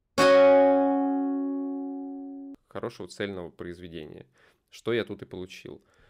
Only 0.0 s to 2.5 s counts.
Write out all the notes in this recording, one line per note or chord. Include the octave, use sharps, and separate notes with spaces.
C#4 F#4 D#5 G#5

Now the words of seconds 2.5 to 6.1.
хорошего цельного произведения. Что я тут и получил.